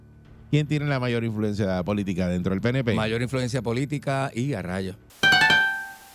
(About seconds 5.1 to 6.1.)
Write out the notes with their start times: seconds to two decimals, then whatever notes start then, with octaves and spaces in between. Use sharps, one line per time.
5.23 G5
5.32 F#5
5.41 A5
5.50 G5